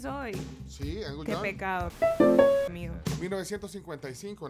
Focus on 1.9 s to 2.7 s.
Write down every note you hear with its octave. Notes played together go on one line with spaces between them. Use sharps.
E5
F3 A3 C4 D5
C#5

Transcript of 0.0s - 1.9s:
hoy. Sí, Angus Qué Young. pecado,